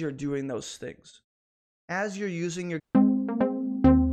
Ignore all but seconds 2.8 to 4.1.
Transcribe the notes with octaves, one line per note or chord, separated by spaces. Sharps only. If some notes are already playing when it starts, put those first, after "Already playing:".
G#3 C4
A#3
G#3 C4
D#2 C4